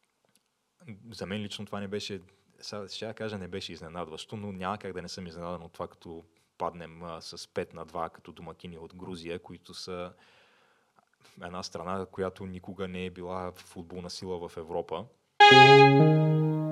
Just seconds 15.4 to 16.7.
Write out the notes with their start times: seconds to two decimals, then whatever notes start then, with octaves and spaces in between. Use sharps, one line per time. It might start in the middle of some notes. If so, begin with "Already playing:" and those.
Already playing: G#4 G#5
15.51 C3
15.67 C#3
16.00 D#3